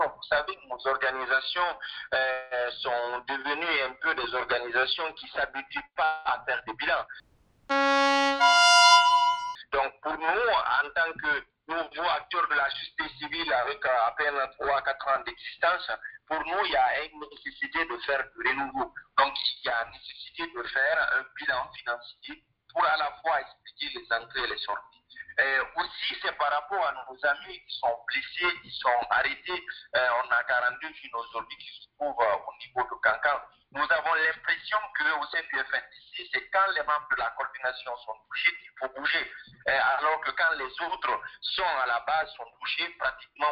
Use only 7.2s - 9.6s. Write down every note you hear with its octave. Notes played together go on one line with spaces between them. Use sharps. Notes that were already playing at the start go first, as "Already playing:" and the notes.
C#4
F5 B5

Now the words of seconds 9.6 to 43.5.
Donc pour nous, en tant que nouveaux acteurs de la justice civile avec euh, à peine 3 4 ans d'existence, pour nous, il y a une nécessité de faire du renouveau. Donc, il y a nécessité de faire un bilan financier pour à la fois expliquer les entrées et les sorties. Euh, aussi, c'est par rapport à nos amis qui sont blessés, qui sont arrêtés. Euh, on a 42 jeunes aujourd'hui qui se trouvent euh, au niveau de Cancan. Nous avons l'impression qu'au sein du FNDC, c'est quand les membres de la coordination sont touchés qu'il faut bouger. Alors que quand les autres sont à la base, sont touchés, pratiquement